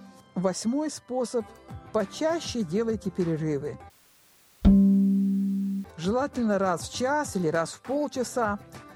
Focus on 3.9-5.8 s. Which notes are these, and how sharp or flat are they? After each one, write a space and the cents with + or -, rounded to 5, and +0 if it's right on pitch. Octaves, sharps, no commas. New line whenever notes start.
G3 +0 C4 +0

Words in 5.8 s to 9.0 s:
Желательно раз в час или раз в полчаса,